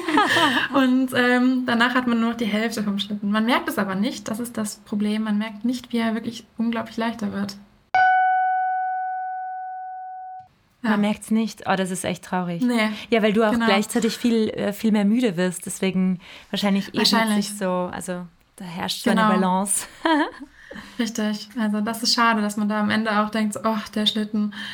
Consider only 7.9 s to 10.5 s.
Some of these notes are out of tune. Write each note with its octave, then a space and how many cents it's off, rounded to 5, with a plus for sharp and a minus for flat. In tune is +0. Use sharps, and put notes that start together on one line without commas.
F#5 +15